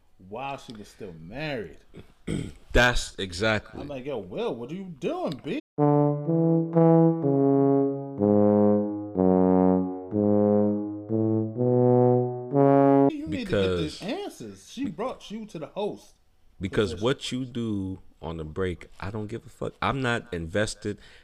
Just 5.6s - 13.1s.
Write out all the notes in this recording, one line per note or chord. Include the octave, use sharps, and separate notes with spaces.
D3
E3
E3
C#3
G#2
F#2
G#2
A2
B2
C#3